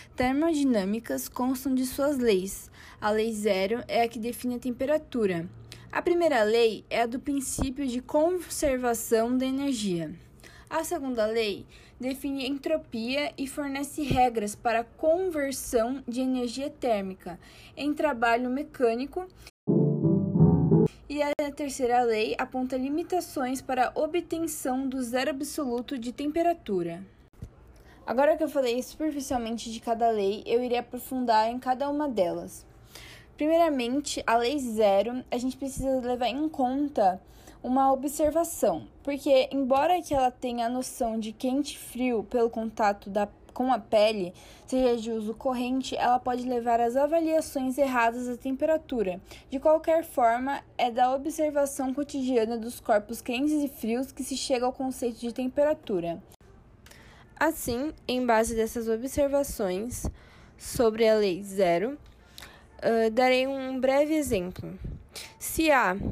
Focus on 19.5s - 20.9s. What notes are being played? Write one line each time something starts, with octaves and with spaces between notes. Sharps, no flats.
D3 F3 A3 E4
G2 E3 G3
E2 C#3 F3
E3 A3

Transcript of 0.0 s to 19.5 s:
termodinâmicas constam de suas leis. A lei zero é a que define a temperatura. A primeira lei é a do princípio de conservação da energia. A segunda lei define entropia e fornece regras para conversão de energia térmica em trabalho mecânico,